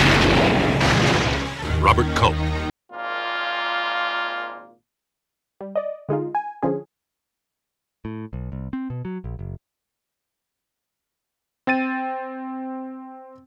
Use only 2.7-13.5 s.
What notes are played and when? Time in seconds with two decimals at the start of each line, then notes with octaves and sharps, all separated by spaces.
2.93 G#1 A#2 A#3 F4
5.61 G3
5.75 D5 D#5
6.09 D3 G#3 D#4 F4
6.35 G#5
6.62 D3 F3 C#4 G#4
8.05 A2
8.33 B1
8.52 C2
8.73 C4
8.90 B2
9.05 F#3
9.24 A#1
9.39 F#1
11.67 C4 G5 A6 D#7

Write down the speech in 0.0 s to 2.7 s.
Robert Culp,